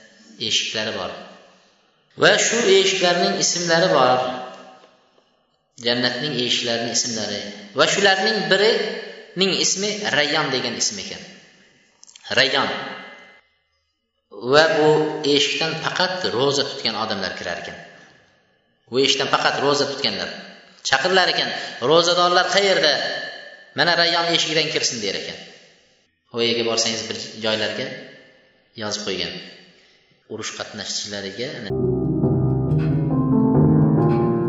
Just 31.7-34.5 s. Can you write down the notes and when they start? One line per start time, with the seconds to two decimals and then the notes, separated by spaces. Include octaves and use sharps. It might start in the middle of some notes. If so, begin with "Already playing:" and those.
Already playing: C2 C3
31.79 F#3
32.02 D#3
32.23 C2
32.45 C3
32.67 D#2
32.89 C#3
33.11 C4
33.32 A3
33.55 D#2
33.76 C#3
33.97 A#2
34.20 F3